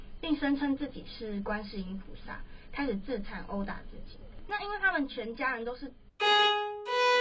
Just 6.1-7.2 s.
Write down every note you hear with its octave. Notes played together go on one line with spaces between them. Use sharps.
G#4
B4